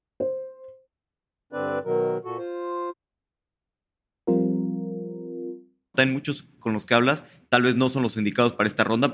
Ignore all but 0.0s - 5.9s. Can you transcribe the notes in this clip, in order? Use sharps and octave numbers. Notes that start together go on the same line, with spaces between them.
C5
G2 D3 C4 D4 B4 D5
B2 D#3 F#3 A#4
A#2 F#4 A4
F4 C5
F3 G3 C4 F4 A#4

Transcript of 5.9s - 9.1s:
También muchos con los que hablas tal vez no son los indicados para esta ronda,